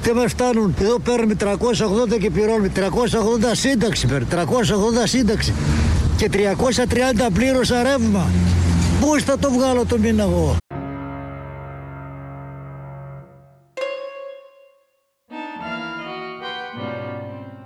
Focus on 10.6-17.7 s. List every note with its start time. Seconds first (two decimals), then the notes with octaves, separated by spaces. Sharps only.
10.71 C#2 F#2 C#3
13.77 C5 C#5
15.30 B3 D4 D#4 A5
15.59 D#2 E3 E4 F5 F6
16.00 F#4 D#5
16.40 G4 B4 F#5 G5 C6
16.74 G#2 B2 F3 G3 C#4
17.23 C4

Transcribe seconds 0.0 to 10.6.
Δεν μας φτάνουν. Εδώ παίρνουμε 380 και πληρώνουμε 380 σύνταξη. παίρνουμε, 380 σύνταξη. Και 330 πλήρωσα ρεύμα. Πού θα το βγάλω το μήνα εγώ.